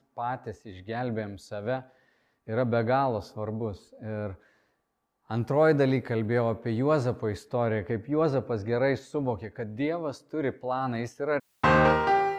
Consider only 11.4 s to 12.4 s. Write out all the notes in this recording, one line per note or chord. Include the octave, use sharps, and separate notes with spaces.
D#2 D#3 C5
A#4
G4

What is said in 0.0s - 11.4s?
patys išgelbėjom save, yra be galo svarbus. Ir antroji daly kalbėjau apie Juozapo istoriją, kaip Juozapas gerai suvokė, kad Dievas turi planą, Jis yra